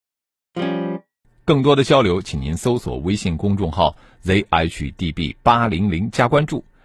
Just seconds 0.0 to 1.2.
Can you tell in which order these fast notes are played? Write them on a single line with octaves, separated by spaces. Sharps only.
F3 G3 C#4